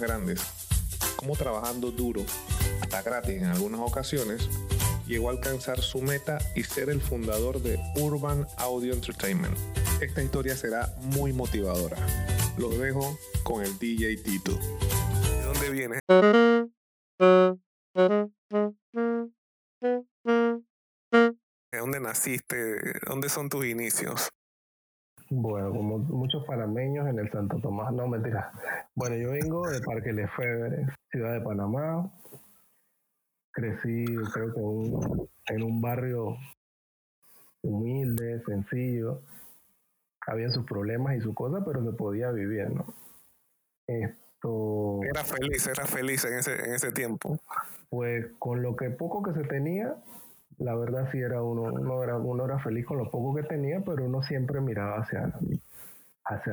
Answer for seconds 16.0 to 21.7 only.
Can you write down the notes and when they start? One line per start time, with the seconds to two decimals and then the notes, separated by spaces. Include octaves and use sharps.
16.10 F#3
16.22 G#3
16.33 A#3
17.21 F#3
17.97 F#3
18.09 G#3
18.53 G#3
18.96 A#3
19.83 B3
20.27 A#3
21.13 A#3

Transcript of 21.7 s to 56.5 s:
¿De dónde naciste? ¿Dónde son tus inicios? Bueno, como muchos panameños en el Santo Tomás, no mentira. Bueno, yo vengo de Parque Lefebvre, ciudad de Panamá. Crecí, creo que en un barrio humilde, sencillo había sus problemas y sus cosas, pero se podía vivir, ¿no? Esto... Era feliz, era feliz en ese, en ese tiempo. Pues con lo que poco que se tenía, la verdad sí era uno, uno era, uno era feliz con lo poco que tenía, pero uno siempre miraba hacia, hacia